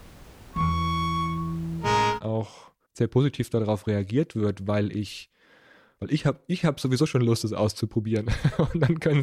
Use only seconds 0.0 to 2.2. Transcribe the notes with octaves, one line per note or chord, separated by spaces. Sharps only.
E2 E3 C#6
A2 G#3 C#4 A#4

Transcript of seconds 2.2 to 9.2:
auch sehr positiv darauf reagiert wird, weil ich weil ich habe ich hab sowieso schon Lust, es auszuprobieren. Und dann können